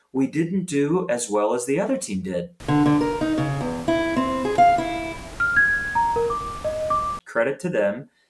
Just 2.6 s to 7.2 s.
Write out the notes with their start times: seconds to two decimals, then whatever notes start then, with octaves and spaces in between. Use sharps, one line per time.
2.68 D3
2.86 D3
3.01 A#4
3.21 D#4
3.38 C#3
3.61 E2
3.88 E4
4.16 C4
4.45 G#4
4.58 F5
4.78 E4
5.40 F6
5.56 G#6
5.95 A#5
6.16 A#4
6.30 D6
6.65 D#5
6.90 D6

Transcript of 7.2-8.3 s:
Credit to them.